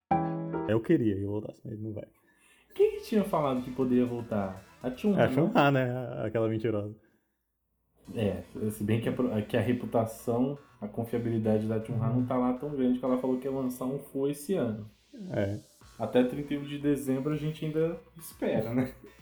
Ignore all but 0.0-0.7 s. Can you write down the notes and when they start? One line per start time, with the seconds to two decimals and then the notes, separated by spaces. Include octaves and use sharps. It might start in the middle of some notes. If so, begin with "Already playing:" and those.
0.11 E3 G#3 C#4 E4 G5
0.53 E4 G4 A#4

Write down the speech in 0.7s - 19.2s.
Eu queria que voltasse, mas não vai. Quem que tinha falado que poderia voltar? A Tchum, É a né? Chun-Ha, né? Aquela mentirosa. É, se bem que a, que a reputação, a confiabilidade da Tchun não tá lá tão grande que ela falou que ia lançar um Fu esse ano. É. Até 31 de dezembro a gente ainda espera, né?